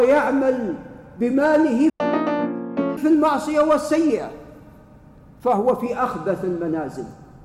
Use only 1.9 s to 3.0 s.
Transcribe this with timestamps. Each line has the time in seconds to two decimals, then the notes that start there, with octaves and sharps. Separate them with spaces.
2.00 F3 A#3 C#4 D4
2.13 D#4
2.27 D4
2.39 F3 A#3 C#4
2.77 F3 A3 C#4